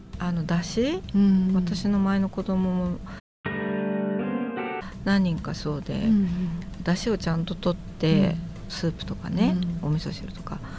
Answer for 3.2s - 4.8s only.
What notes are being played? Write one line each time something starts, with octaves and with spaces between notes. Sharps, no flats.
D3 G3 A3 B4 A#5
A#3 B3 C#4 C5
F#4 G4 A4 A#4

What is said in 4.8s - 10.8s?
何人かそうで、うん、だしをちゃんと取って、うん、スープとかね、お味噌汁とか